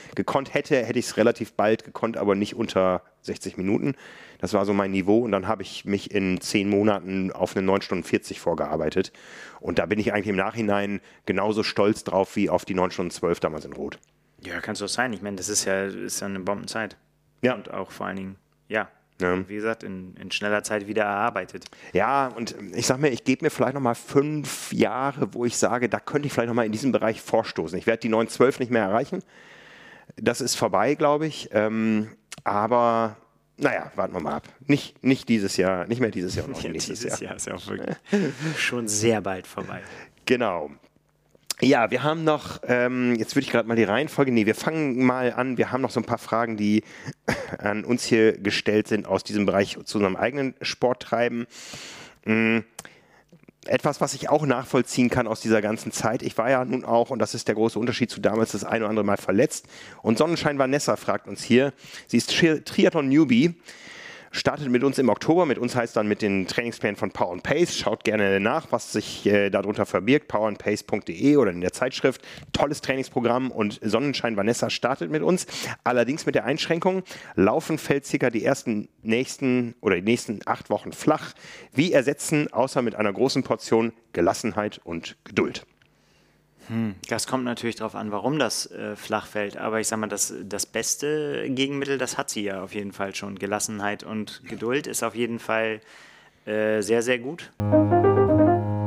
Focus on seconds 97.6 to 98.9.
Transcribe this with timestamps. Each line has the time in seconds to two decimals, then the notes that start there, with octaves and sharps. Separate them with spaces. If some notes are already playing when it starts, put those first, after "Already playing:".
Already playing: G#2
97.72 D#4
97.91 F4
98.04 G4
98.16 G4
98.28 G#2 D#4
98.38 D#4
98.46 F4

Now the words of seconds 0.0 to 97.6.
gekonnt hätte, hätte ich es relativ bald gekonnt, aber nicht unter 60 Minuten. Das war so mein Niveau und dann habe ich mich in 10 Monaten auf eine 9 Stunden 40 vorgearbeitet. Und da bin ich eigentlich im Nachhinein genauso stolz drauf wie auf die 9 Stunden 12 damals in Rot. Ja, kann es doch sein. Ich meine, das ist ja, ist ja eine Bombenzeit. Ja. Und auch vor allen Dingen, ja, ja. Wie gesagt, in, in, schneller Zeit wieder erarbeitet. Ja, und ich sag mir, ich gebe mir vielleicht nochmal fünf Jahre, wo ich sage, da könnte ich vielleicht nochmal in diesem Bereich vorstoßen. Ich werde die 912 nicht mehr erreichen. Das ist vorbei, glaube ich. Ähm, aber naja, warten wir mal ab. Nicht, nicht dieses Jahr, nicht mehr dieses Jahr, noch ja, nächstes dieses Jahr. Jahr ist ja auch wirklich schon sehr bald vorbei. Genau. Ja, wir haben noch, ähm, jetzt würde ich gerade mal die Reihenfolge, nee, wir fangen mal an, wir haben noch so ein paar Fragen, die an uns hier gestellt sind aus diesem Bereich zu unserem eigenen Sporttreiben. Mhm. Etwas, was ich auch nachvollziehen kann aus dieser ganzen Zeit. Ich war ja nun auch, und das ist der große Unterschied zu damals, das ein oder andere Mal verletzt. Und Sonnenschein Vanessa fragt uns hier, sie ist Triathlon-Newbie startet mit uns im Oktober. Mit uns heißt dann mit den Trainingsplänen von Power and Pace. Schaut gerne nach, was sich äh, darunter verbirgt. powerandpace.de oder in der Zeitschrift. Tolles Trainingsprogramm und Sonnenschein Vanessa startet mit uns. Allerdings mit der Einschränkung, laufen fällt circa die ersten nächsten oder die nächsten acht Wochen flach. Wie ersetzen, außer mit einer großen Portion Gelassenheit und Geduld. Hm, das kommt natürlich darauf an, warum das äh, flach fällt. Aber ich sage mal, das, das beste Gegenmittel, das hat sie ja auf jeden Fall schon. Gelassenheit und Geduld ist auf jeden Fall äh, sehr, sehr gut.